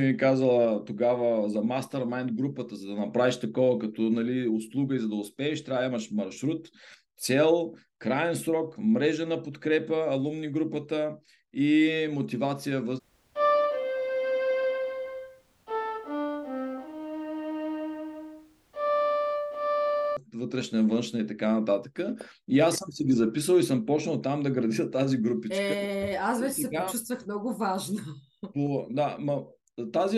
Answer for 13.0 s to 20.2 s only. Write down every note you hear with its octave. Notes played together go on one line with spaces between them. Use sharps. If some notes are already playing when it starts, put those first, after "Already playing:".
D5
C5
A4
D4
C4
D#4
D5
D5